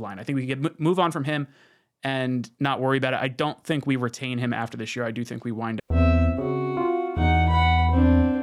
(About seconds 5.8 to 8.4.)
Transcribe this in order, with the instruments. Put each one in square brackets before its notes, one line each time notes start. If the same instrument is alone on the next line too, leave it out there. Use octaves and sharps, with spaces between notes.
[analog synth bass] E2 [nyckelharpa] C4 E5
[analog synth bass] C#3 [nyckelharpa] F#4
[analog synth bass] F4
[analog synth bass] E2 [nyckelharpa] D#4 F#5
[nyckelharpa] F#5 B5
C4 D4